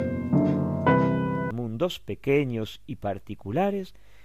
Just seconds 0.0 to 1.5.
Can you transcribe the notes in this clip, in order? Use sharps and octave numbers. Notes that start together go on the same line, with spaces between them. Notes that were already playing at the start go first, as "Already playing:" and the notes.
Already playing: F#1 E2 B2 C5
F#1 F#2 D3
C2 C3 E3 B4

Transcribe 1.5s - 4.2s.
mundos pequeños y particulares